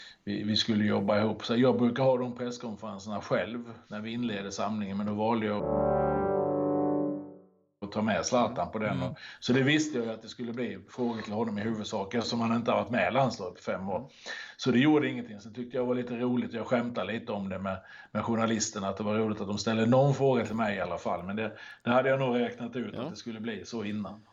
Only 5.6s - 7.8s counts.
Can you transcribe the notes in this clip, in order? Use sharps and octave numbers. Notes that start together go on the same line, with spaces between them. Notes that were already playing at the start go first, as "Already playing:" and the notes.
Already playing: D2 D3 F#3
G3
G2 D3 F#3